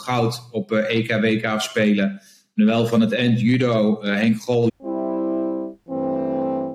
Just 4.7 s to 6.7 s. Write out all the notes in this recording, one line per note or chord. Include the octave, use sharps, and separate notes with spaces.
G3 C4 E4
G2 E3 A3 C4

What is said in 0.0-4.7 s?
goud op EK, WK afspelen. wel van het end judo, Henk Gol